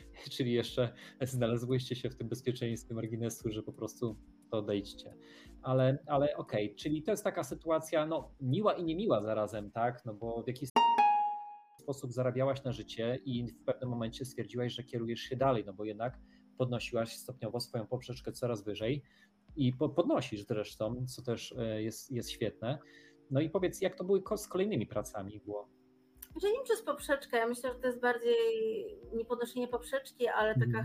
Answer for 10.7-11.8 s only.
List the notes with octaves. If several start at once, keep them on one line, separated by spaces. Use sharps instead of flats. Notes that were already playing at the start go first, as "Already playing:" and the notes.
A#5
G#5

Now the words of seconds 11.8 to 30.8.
sposób zarabiałaś na życie i w pewnym momencie stwierdziłaś, że kierujesz się dalej, no bo jednak podnosiłaś stopniowo swoją poprzeczkę coraz wyżej i podnosisz zresztą, co też e, jest, jest świetne. No i powiedz, jak to były z kolejnymi pracami było? Że nie przez poprzeczkę, ja myślę, że to jest bardziej nie podnoszenie poprzeczki, ale taka mm.